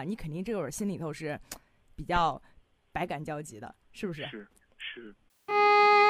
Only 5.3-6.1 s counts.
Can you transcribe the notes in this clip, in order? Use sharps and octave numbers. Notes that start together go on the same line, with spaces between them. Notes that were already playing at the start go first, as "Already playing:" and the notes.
G#4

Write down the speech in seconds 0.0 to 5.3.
你肯定这会儿心里头是比较百感交集的，是不是？是是。